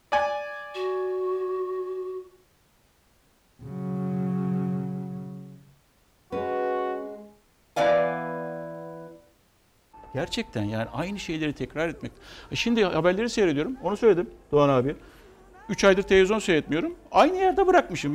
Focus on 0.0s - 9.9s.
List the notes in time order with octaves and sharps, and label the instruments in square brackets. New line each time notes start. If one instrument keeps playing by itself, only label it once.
[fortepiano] D5 G#5
[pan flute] F#4
[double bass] C#3 F#3
[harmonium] G#3 [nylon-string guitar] C#4 B4 [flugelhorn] F#4
[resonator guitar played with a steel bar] E3 B3 D5 F5 G#5